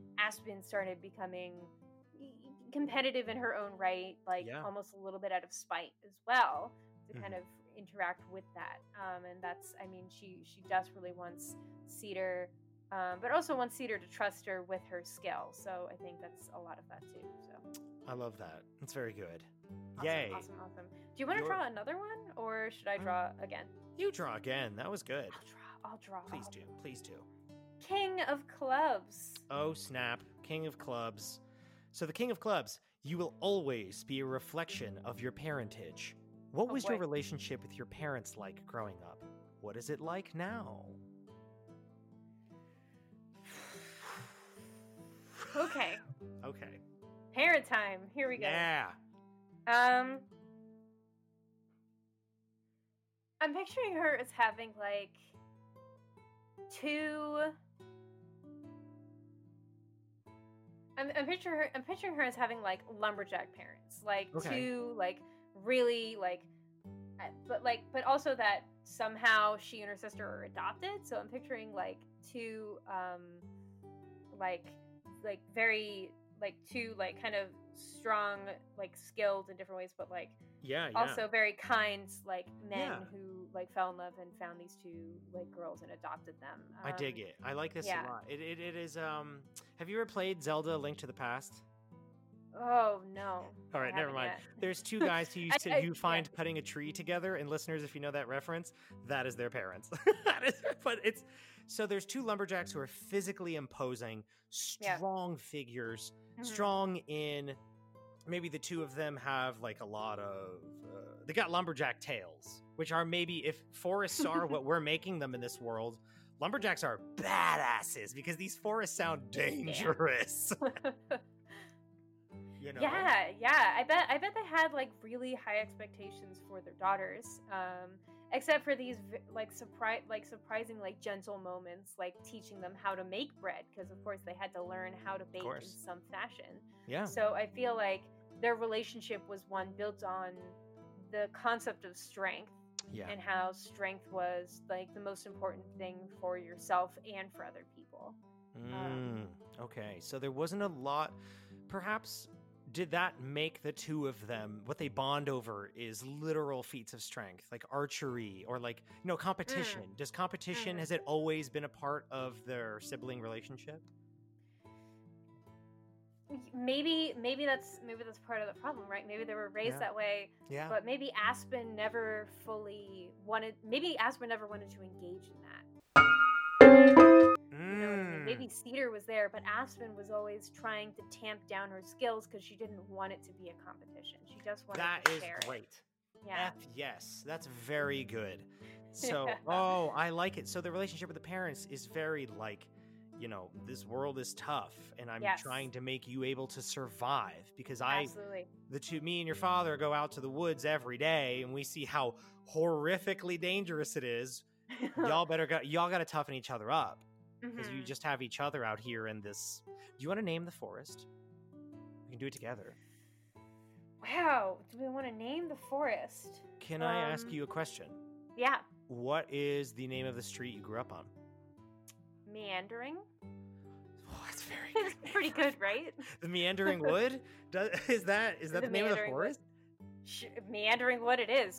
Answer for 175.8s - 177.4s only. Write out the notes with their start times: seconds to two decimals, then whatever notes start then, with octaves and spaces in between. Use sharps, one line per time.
175.96 D#6 F6 C#7
176.61 C4 C#4 A6 C7
176.97 E4 C5 D#6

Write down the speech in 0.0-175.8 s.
Aspen started becoming competitive in her own right, like Yeah. almost a little bit out of spite as well, to kind Mhm. of interact with that. Um, and that's, I mean, she she desperately wants Cedar, um, but also wants Cedar to trust her with her skill. So I think that's a lot of that too. So i love that it's very good awesome, yay awesome, awesome. Do you want to draw another one, or should I Um, draw again? you draw again that was good I'll draw. I'll draw. please do please do King of Clubs. Oh, snap. King of Clubs. So, the King of Clubs, you will always be a reflection of your parentage. What Oh, was your relationship with your parents like growing up? What is it like now? Okay. Okay. Parent time. Here we go. Yeah. Um, I'm picturing her as having like two. I'm, I'm picturing her. I'm picturing her as having like lumberjack parents, like Okay. two like really like, uh, but like, but also that somehow she and her sister are adopted. So I'm picturing like two, um, like, like very like two like kind of strong like skilled in different ways, but like Yeah. Yeah. also very kind like men Yeah. who like fell in love and found these two like girls and adopted them I dig Um, it. I like this yeah. a lot. It, it, it is. Um, have you ever played Zelda: Link to the Past? oh no All right, never mind. yet. There's two guys who you, to, I- you yeah. find cutting a tree together, and listeners, if you know that reference, that is their parents. that is, but it's so there's two lumberjacks who are physically imposing, Yeah. strong figures, Mhm. strong in. Maybe the two of them have like a lot of. Uh, they got lumberjack tails, which are maybe if forests are what we're making them in this world. Lumberjacks are badasses because these forests sound dangerous. you know? yeah yeah i bet i bet they had like really high expectations for their daughters um except for these like surprise like surprising like gentle moments like teaching them how to make bread because of course they had to learn how to bake in some fashion Yeah. So I feel like their relationship was one built on the concept of strength Yeah. and how strength was like the most important thing for yourself and for other people. Mm, okay, so there wasn't a lot. Perhaps did that make the two of them what they bond over is literal feats of strength, like archery or like you know competition? Does competition Mm. has it always been a part of their sibling relationship? Maybe maybe that's maybe that's part of the problem, right? Maybe they were raised Yeah. that way, Yeah. but maybe Aspen never fully wanted maybe Aspen never wanted to engage in that.